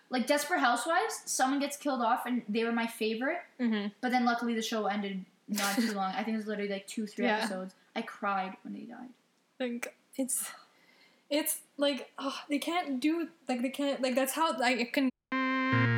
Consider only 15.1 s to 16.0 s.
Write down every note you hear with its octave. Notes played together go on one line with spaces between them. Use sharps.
C4
A#2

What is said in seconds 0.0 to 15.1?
Like Desperate Housewives, someone gets killed off, and they were my favorite. Mm-hmm. But then luckily the show ended not too long. I think it was literally like two, three Yeah. episodes. I cried when they died. Like it's it's like oh, they can't do like they can't like that's how like I can